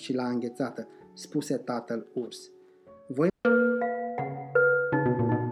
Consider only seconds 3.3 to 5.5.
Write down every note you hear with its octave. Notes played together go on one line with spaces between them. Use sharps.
A#3 B4
F5
C#3 F#5
B4
C#3 D#4
B2
A#2
B2 D#4